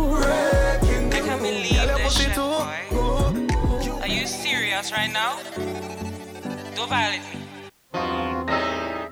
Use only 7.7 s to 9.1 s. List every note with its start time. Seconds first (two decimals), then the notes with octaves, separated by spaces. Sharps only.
7.94 E2 G2 F3 C4 D#4 F4 F#4
8.48 A2 G3 D#4 G#4 E5 E6 A#6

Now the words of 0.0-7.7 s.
Breaking. I can't believe girl, that shit, boy. Are you serious right now? Don't violate me.